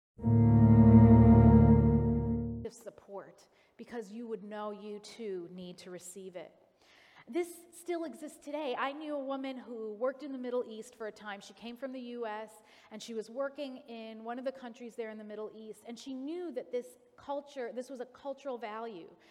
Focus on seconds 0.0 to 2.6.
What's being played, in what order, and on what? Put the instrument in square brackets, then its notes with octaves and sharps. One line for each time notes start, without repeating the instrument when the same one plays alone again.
[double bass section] D2 A2 A#3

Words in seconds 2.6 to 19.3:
of support because you would know you too need to receive it. This still exists today. I knew a woman who worked in the Middle East for a time. She came from the US and she was working in one of the countries there in the Middle East. And she knew that this culture, this was a cultural value.